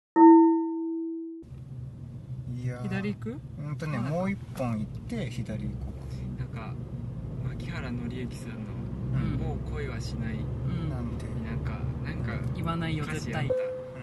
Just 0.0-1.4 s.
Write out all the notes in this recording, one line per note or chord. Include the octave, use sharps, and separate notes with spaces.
E4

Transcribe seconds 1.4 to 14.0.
いやー。左行く？本当ねもう一本行って左行こなんか牧原紀之さんのうん「もう恋はしない」うんうなんでなんかなんか言わないよ絶対